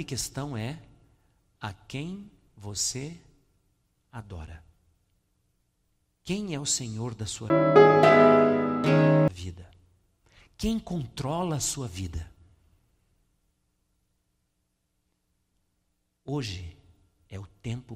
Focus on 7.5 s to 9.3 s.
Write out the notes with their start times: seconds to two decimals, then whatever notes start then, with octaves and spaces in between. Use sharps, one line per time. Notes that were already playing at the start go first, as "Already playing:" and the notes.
Already playing: D#3 G3 C#4 E4
7.76 G#4
8.03 G#3 B3 G4 A#4 E5
8.84 D#3 G#3 C#4